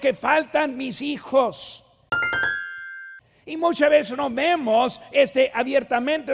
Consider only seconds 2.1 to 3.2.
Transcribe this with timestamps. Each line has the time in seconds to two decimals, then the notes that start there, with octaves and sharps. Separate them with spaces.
2.12 F6
2.22 C7
2.33 G6
2.43 G#6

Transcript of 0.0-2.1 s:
que faltan mis hijos.